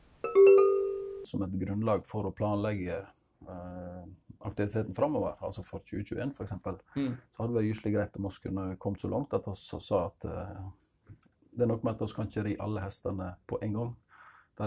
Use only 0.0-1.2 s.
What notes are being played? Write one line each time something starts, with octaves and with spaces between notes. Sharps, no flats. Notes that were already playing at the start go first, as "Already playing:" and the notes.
A#4
G4
B4
A4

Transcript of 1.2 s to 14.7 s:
som et grunnlag for å planlegge aktiviteten framover, altså for 2021 f.eks. Mm. Så hadde det vært gyselig greit om vi kunne kommet så langt at vi sa at eh, det er noe med at vi kan ikke ri alle hestene på en gang. Det